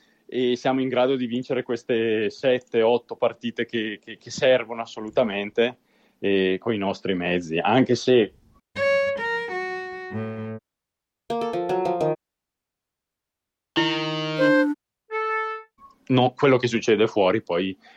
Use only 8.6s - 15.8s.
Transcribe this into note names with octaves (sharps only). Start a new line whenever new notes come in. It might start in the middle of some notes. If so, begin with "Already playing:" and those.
C#5
A#4
F#4
A2
A#3
A4
F3
F#3
F3
D#3
D#3 E4
D4 C5
A4